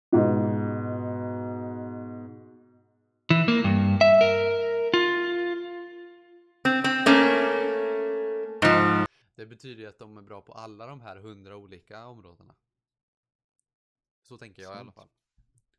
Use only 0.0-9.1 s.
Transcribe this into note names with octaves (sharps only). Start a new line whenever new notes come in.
G#2 B2
E3
A#3
G2
E5
A#4
F4
C4
C4
A3 A#3 C#4
G#2 F3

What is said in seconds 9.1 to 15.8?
det betyder ju att de är bra på alla de här hundra olika områdena. Så tänker jag i alla fall.